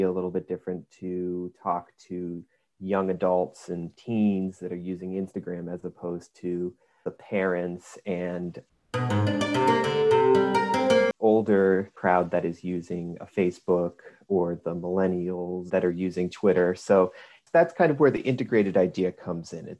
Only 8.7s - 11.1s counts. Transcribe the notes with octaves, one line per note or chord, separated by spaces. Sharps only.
B2
G#2
D4
D5
C3
A#3
D3
C3
G3
A#4
C4
A#3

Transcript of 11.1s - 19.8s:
older crowd that is using a Facebook or the millennials that are using Twitter. So that's kind of where the integrated idea comes in.